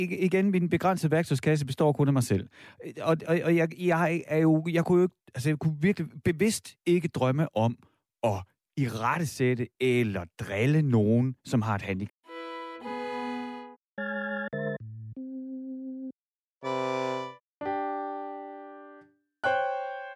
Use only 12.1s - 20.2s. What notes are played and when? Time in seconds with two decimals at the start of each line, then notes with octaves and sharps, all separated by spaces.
12.26 E4 B4
12.81 B3 G#4 B4
13.98 G#3 C#5 G#5 F6 G#6 A6
14.53 D3 G#3 A#4 C5 E5 A6
14.80 A2
15.17 C4
16.64 C3 B4 D5 B5
17.61 D4 G4
19.44 C5 C#5 G5 F#6